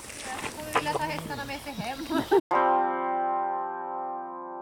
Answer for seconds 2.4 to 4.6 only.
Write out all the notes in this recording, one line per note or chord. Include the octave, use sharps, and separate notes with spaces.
F3 G3 C4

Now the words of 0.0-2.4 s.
Hon vill ta hästarna med sig hem.